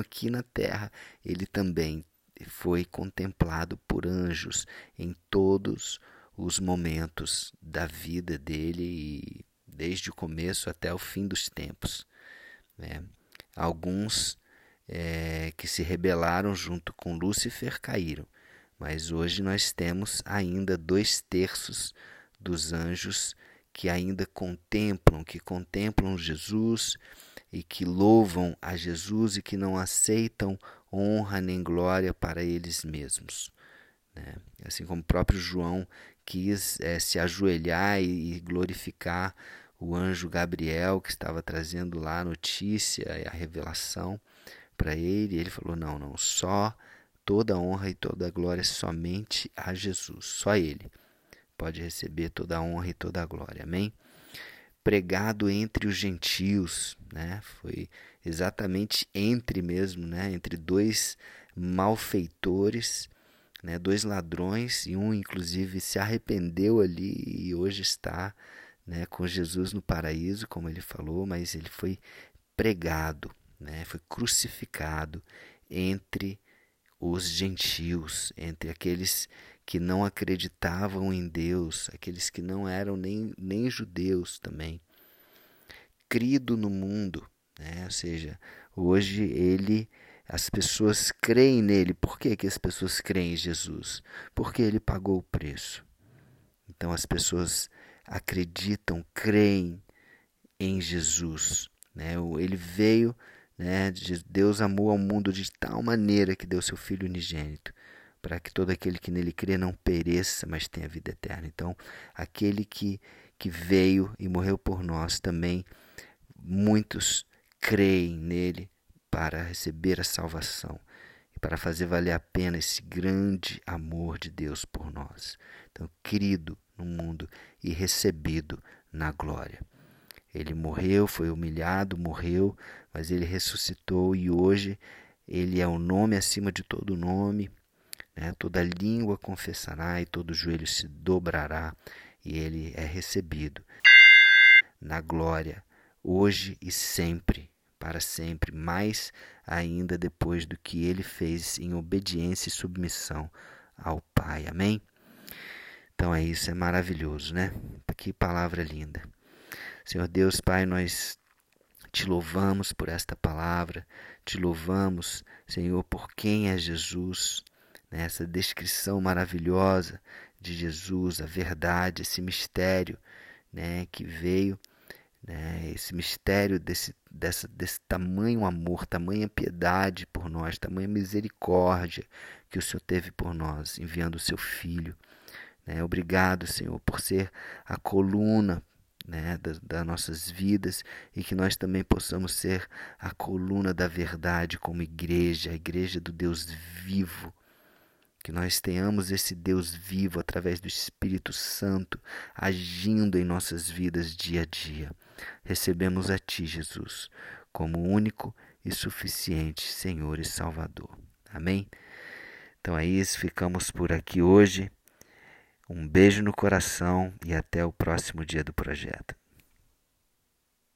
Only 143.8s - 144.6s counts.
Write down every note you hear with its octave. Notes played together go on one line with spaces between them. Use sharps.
G6 G#6 B6 C7 F7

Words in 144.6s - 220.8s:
na glória, hoje e sempre, para sempre, mais ainda depois do que ele fez em obediência e submissão ao Pai. Amém? Então é isso, é maravilhoso, né? Que palavra linda. Senhor Deus, Pai, nós te louvamos por esta palavra, te louvamos, Senhor, por quem é Jesus, né? descrição maravilhosa de Jesus, a verdade, esse mistério né, que veio, né, esse mistério desse, dessa, desse tamanho amor, tamanha piedade por nós, tamanha misericórdia que o Senhor teve por nós, enviando o seu Filho. Né? Obrigado, Senhor, por ser a coluna né, das, das nossas vidas e que nós também possamos ser a coluna da verdade como igreja, a igreja do Deus vivo. Que nós tenhamos esse Deus vivo através do Espírito Santo agindo em nossas vidas dia a dia. Recebemos a Ti, Jesus, como único e suficiente Senhor e Salvador. Amém? Então é isso, ficamos por aqui hoje. Um beijo no coração e até o próximo dia do projeto.